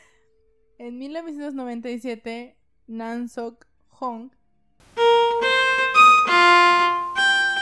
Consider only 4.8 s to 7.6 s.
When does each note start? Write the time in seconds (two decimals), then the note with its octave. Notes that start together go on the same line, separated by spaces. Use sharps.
4.97 A#4
5.41 C5
5.94 D#6
6.27 F4
7.17 G5